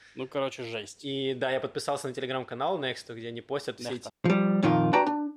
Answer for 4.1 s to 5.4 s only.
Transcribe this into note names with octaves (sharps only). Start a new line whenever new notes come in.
F3 G3
F2 A#2 D#3 A#3 F4
D4 F#4 B4 D5 G5 A#5
D4